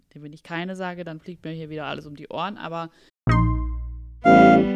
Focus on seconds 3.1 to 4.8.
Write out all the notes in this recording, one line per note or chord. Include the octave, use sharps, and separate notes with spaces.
A#1 D#4 C6
A1 G3 B3 F5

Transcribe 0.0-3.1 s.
wenn ich keine sage, dann fliegt mir hier wieder alles um die Ohren, aber